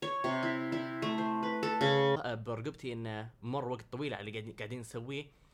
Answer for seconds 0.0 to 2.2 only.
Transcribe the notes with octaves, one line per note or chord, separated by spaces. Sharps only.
C#5
C3
E4
E4
A3
C5
B4
A4
C#3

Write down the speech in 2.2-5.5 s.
برقبتي إنه مر وقت طويل على اللي قاعدين نسويه